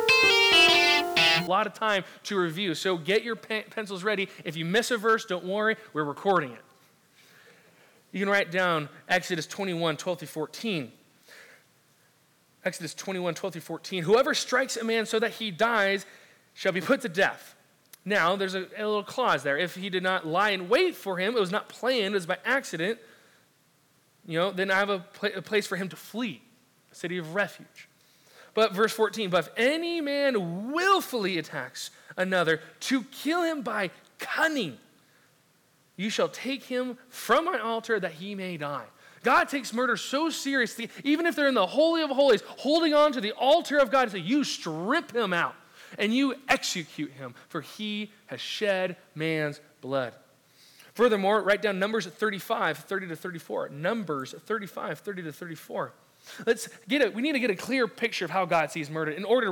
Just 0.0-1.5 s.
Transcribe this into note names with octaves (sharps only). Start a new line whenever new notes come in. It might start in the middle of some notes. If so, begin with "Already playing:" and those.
Already playing: A4 A#4
C5
G4
A#4
E4 F4
E4
D4
E3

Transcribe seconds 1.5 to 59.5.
a lot of time to review. So get your pen, pencils ready. If you miss a verse, don't worry, we're recording it. You can write down Exodus 21, 12 through 14. Exodus 21, 12 through 14. Whoever strikes a man so that he dies shall be put to death. Now, there's a, a, little clause there. If he did not lie in wait for him, it was not planned, it was by accident, you know, then I have a, pl- a place for him to flee, a city of refuge. But verse 14, but if any man willfully attacks another to kill him by cunning, you shall take him from my altar that he may die. God takes murder so seriously, even if they're in the Holy of Holies, holding on to the altar of God, so you strip him out and you execute him, for he has shed man's blood. Furthermore, write down Numbers 35, 30 to 34. Numbers 35, 30 to 34. Let's get it. We need to get a clear picture of how God sees murder in order to